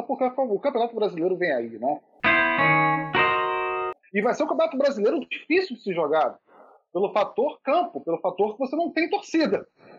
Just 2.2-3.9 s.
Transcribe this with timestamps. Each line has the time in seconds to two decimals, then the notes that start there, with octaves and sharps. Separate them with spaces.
2.24 B3 E4 C5
2.59 D#3 C#4
3.15 F#4 A#4 C5 D#5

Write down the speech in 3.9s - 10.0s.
E vai ser um Campeonato Brasileiro difícil de se jogar, pelo fator campo, pelo fator que você não tem torcida.